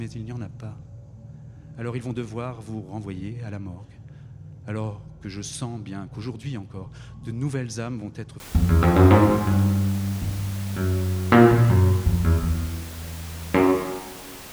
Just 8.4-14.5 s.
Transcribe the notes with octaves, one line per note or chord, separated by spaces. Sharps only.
F2
E2
F2
F#2
G#2
G#2
G2
G2
F#2
A#2
A#2
F#2
F2
E2
E2
F#2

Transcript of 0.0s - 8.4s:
mais il n'y en a pas. Alors ils vont devoir vous renvoyer à la morgue. Alors que je sens bien qu'aujourd'hui encore, de nouvelles âmes vont être